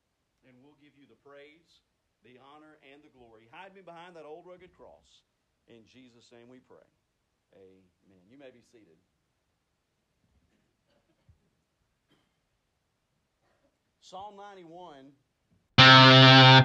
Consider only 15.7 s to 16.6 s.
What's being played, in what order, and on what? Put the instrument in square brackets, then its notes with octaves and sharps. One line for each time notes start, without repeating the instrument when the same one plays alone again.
[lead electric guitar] C3